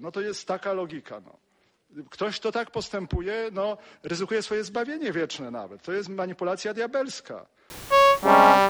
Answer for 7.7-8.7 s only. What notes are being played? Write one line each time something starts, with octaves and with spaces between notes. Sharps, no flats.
C#5
C3 G3 G#3 C#4